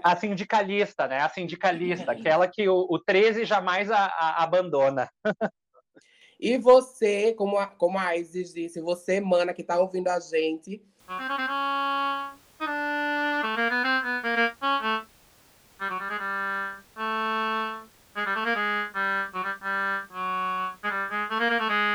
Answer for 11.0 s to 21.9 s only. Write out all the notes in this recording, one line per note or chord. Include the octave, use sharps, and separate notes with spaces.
F#3
C4
C#4
C4
C#4
D#4
D4
A3
A#3
B3
C4
B3
A#3
A#3
C#4
A3
G3
F#3
G3
G#3
G3
A3
G#3
G3
A3
A#3
G#3
G3
F#3
G3
G3
F#3
G#3
G3
G#3
A3
A#3
A#3
A3
G#3